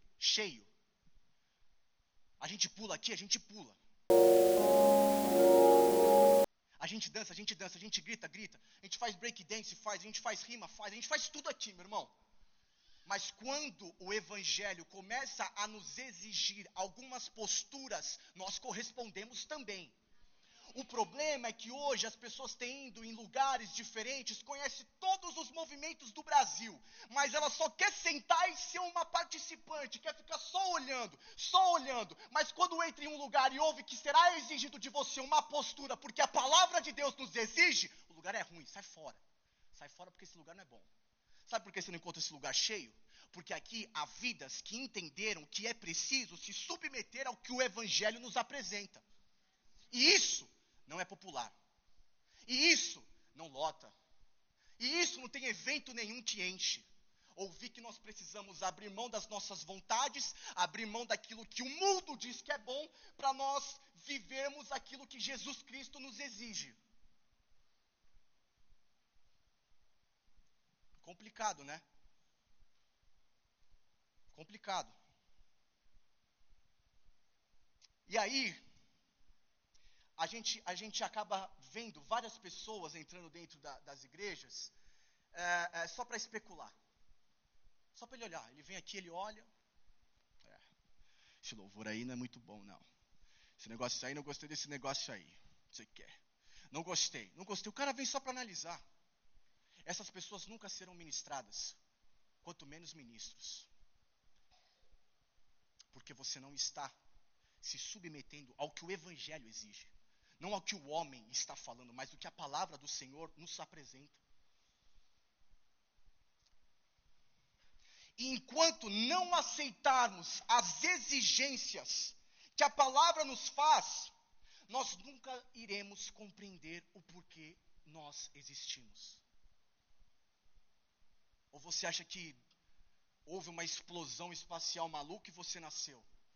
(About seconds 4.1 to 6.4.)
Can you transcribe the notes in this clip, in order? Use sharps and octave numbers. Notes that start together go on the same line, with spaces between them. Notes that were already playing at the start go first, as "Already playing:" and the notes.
Already playing: A#2 F#3 A#4
C#3 G#3
A#2 F#3
A#4
G#4
C#5
C#3 G#3 A#4
A#3
C#4
A#3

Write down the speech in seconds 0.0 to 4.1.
cheio. A gente pula aqui, a gente pula.